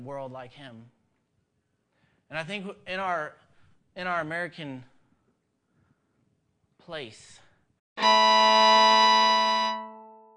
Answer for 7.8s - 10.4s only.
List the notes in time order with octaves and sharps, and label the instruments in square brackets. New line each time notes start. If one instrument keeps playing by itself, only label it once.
[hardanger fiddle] A3 B5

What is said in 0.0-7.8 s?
world like him. And I think in our, in our American place,